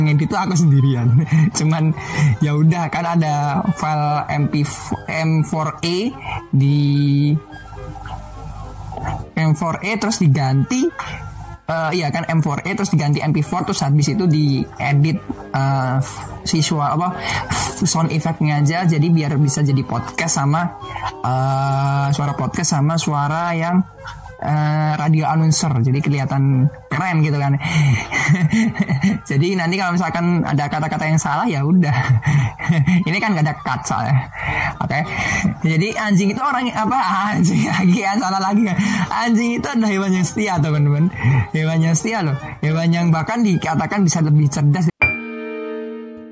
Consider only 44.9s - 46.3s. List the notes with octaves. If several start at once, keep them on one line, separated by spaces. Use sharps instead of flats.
A#3 D#4 A4 D7